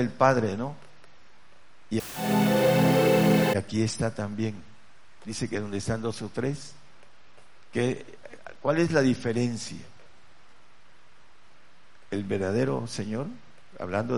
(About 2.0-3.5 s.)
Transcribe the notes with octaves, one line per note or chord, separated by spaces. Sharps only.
C3 E3 G#3 F#5 A5
C5
A4
C5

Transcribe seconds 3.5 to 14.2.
aquí está también. Dice que donde están dos o tres, que, ¿cuál es la diferencia? El verdadero Señor, hablando